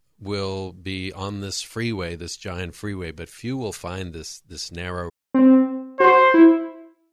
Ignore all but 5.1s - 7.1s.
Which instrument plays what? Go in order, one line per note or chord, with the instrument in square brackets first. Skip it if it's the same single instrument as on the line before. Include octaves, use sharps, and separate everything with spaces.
[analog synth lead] C4
[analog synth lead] F#4 [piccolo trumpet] C5
[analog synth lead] E4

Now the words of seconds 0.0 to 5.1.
will be on this freeway, this giant freeway, but few will find this this narrow